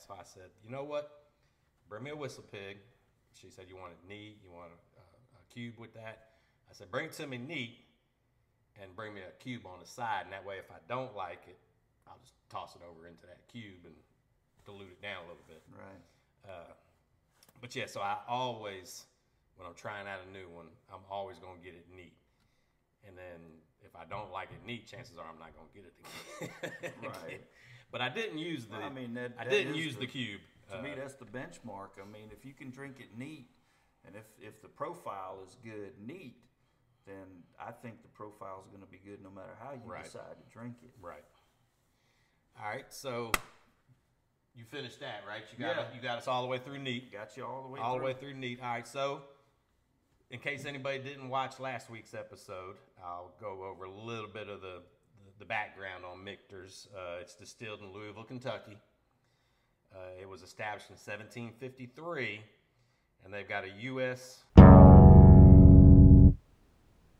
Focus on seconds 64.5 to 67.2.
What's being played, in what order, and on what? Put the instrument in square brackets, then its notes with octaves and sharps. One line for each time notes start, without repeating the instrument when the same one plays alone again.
[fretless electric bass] D#1 C#2 F#2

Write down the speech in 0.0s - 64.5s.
so I said, you know what, bring me a Whistle Pig. She said, you want it neat, you want a, a, a cube with that. I said, bring it to me neat, and bring me a cube on the side, and that way, if I don't like it, I'll just toss it over into that cube and dilute it down a little bit. Right. But yeah, so I always, when I'm trying out a new one, I'm always gonna get it neat. And then if I don't like it neat, chances are I'm not gonna get it again. Right. But I didn't use the. Well, I mean, that- I that didn't use the- the cube. To Uh, me, that's the benchmark. I mean, if you can drink it neat, and if, if the profile is good neat, then I think the profile is going to be good no matter how you Right. decide to drink it. right. All right, so you finished that, right? You got Yeah. you got us all the way through neat. Got you all the way all through. the way through neat. All right, so in case anybody didn't watch last week's episode, I'll go over a little bit of the the, background on Michter's. Uh, it's distilled in Louisville, Kentucky. Uh, it was established in 1753, and they've got a U.S.